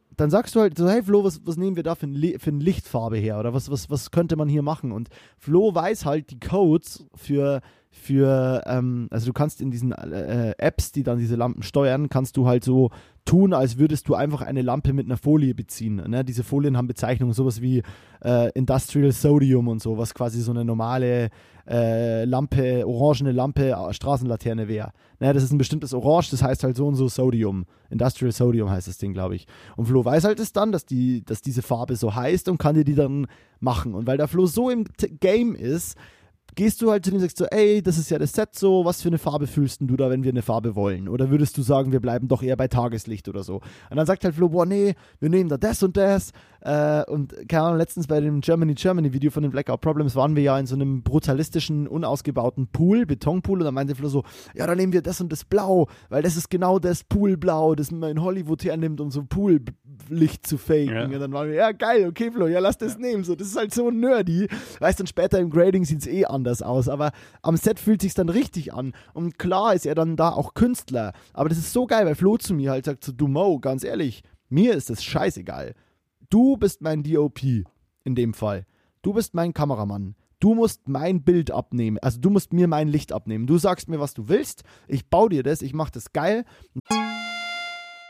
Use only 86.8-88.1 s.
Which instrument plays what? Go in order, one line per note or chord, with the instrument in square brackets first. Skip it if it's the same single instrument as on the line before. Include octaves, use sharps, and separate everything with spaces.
[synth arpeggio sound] A3 [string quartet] F5 [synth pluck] G#5 C#6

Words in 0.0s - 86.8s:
dann sagst du halt so, hey Flo, was, was nehmen wir da für, ein für eine Lichtfarbe her? Oder was, was, was könnte man hier machen? Und Flo weiß halt die Codes für, für ähm, also du kannst in diesen äh, Apps, die dann diese Lampen steuern, kannst du halt so tun, als würdest du einfach eine Lampe mit einer Folie beziehen. Ne? Diese Folien haben Bezeichnungen, sowas wie äh, Industrial Sodium und so, was quasi so eine normale äh, Lampe, orangene Lampe, äh, Straßenlaterne wäre. Ne? Das ist ein bestimmtes Orange, das heißt halt so und so Sodium. Industrial Sodium heißt das Ding, glaube ich. Und Flo weiß halt es dann, dass, die, dass diese Farbe so heißt und kann dir die dann machen. Und weil der Flo so im T Game ist, gehst du halt zu dem und sagst so, ey, das ist ja das Set so, was für eine Farbe fühlst du da, wenn wir eine Farbe wollen? Oder würdest du sagen, wir bleiben doch eher bei Tageslicht oder so? Und dann sagt halt Flo, boah, nee, wir nehmen da das und das. Äh, und keine Ahnung, letztens bei dem Germany Germany Video von den Blackout Problems waren wir ja in so einem brutalistischen, unausgebauten Pool, Betonpool, und dann meinte Flo so, ja, dann nehmen wir das und das Blau, weil das ist genau das Poolblau, das man in Hollywood hernimmt, um so Poollicht zu faken. Ja. Und dann waren wir, ja, geil, okay, Flo, ja, lass das ja. nehmen. So, das ist halt so nerdy. Weißt du, später im Grading sieht es eh an anders aus, aber am Set fühlt sich dann richtig an. Und klar ist er dann da auch Künstler, aber das ist so geil, weil Flo zu mir halt sagt, so, du Mo, ganz ehrlich, mir ist das scheißegal. Du bist mein DOP in dem Fall. Du bist mein Kameramann. Du musst mein Bild abnehmen, also du musst mir mein Licht abnehmen. Du sagst mir, was du willst, ich baue dir das, ich mach das geil und